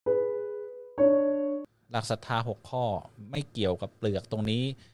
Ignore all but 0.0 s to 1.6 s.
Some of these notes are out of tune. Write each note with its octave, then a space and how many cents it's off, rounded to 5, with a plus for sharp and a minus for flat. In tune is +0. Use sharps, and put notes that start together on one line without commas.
G#4 +0 B4 +0
D4 +0 C#5 +0